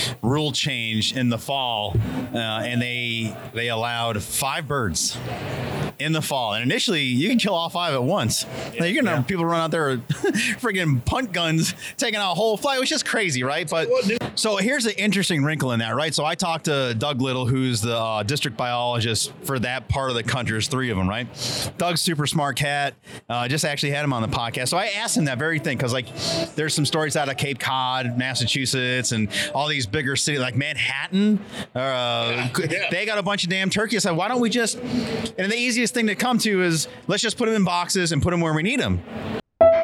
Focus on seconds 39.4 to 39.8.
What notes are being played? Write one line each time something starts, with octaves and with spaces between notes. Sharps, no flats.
E5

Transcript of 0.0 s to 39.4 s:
rule change in the fall, uh, and they they allowed five birds in the fall. And initially, you can kill all five at once. Now, you're gonna have people run out there with friggin' punt guns, taking out a whole flight, which is crazy, right? But so here's an interesting wrinkle in that, right? So I talked to Doug Little, who's the uh, district biologist for that part of the country. There's three of them, right? Doug's super smart cat. Uh, just actually had him on the podcast. So I asked him that very thing because, like, there's some stories out of Cape Cod, Massachusetts, and all these bigger cities like Manhattan. Uh, They got a bunch of damn turkeys. I said, why don't we just? And the easiest easiest thing to come to is let's just put them in boxes and put them where we need them.